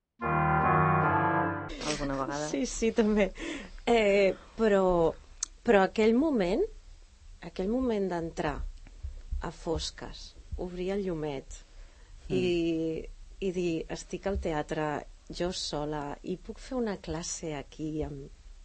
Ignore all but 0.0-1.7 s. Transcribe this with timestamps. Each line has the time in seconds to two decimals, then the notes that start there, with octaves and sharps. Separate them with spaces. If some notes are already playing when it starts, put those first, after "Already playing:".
0.21 D#2 D#3 G3 F4
0.62 F#2 D#3 F#3 F4
1.02 G2 D3 F3 E4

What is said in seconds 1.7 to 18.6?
alguna vegada. Sí, sí, també. Eh, però, però aquell moment, aquell moment d'entrar a fosques, obrir el llumet i, i dir, estic al teatre jo sola i puc fer una classe aquí amb